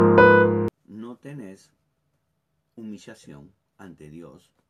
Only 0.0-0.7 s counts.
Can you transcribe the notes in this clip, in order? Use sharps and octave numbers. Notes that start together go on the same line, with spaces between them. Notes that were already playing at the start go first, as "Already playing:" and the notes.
Already playing: G#2 F3 A#3
B4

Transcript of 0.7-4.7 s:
no tenés humillación ante Dios,